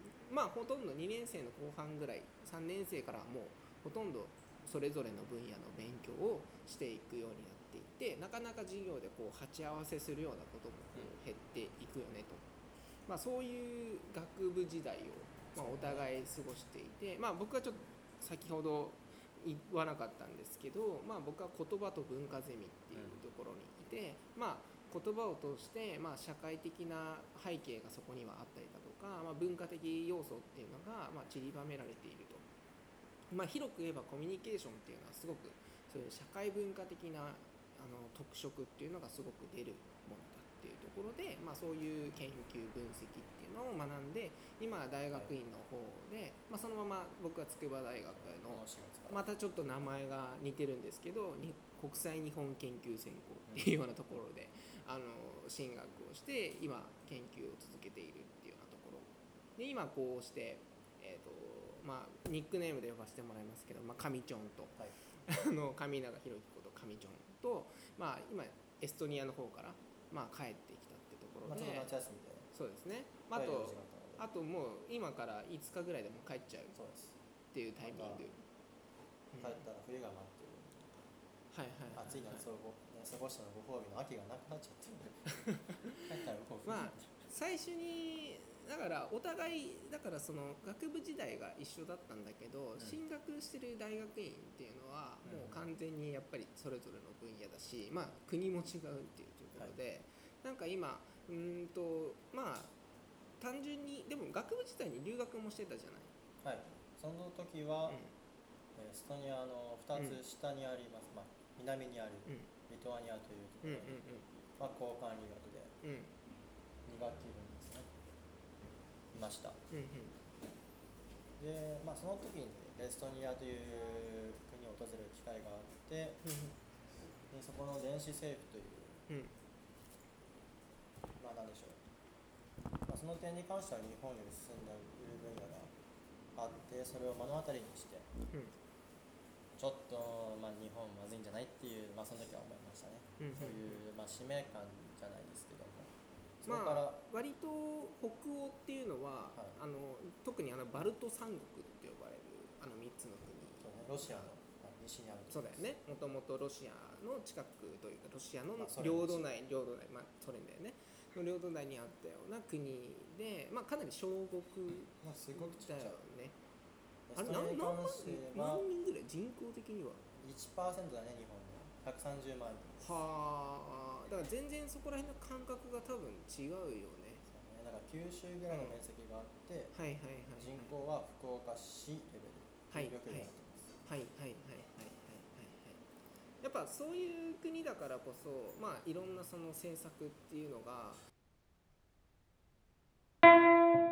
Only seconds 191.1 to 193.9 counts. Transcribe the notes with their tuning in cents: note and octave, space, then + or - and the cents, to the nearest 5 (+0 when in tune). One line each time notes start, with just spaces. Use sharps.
E4 +45